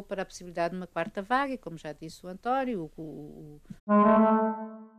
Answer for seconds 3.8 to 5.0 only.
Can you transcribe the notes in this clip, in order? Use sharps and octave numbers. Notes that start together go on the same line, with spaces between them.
G#3
A3
A3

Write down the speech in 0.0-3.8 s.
para a possibilidade de uma quarta vaga, e como já disse o António, o, o,